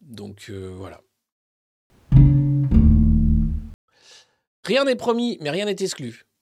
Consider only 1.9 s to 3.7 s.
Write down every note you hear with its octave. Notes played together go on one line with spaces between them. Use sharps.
C#3 D4
D1 D#2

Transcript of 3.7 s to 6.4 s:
Rien n'est promis, mais rien n'est exclu.